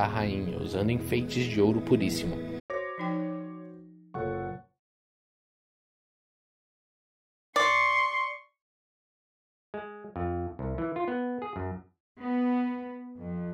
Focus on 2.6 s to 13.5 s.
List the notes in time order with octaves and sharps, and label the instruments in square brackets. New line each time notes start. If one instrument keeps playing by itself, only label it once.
[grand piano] F#4 C5 [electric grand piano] C#5 D6 A#6
[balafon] F3 D#4 G5
[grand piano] F#1 A#2 C#5 [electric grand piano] A4 F#5 C#6
[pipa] D5 [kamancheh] C6 C#6
[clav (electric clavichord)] G#3
F2
C2
E3
F4
B3
G#4
F#2
[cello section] B3
F2